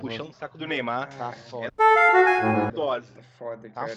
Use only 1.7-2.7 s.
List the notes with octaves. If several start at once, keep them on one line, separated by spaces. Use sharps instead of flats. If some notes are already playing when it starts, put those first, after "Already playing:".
A4
F5
F#4
G#5
A2
G#2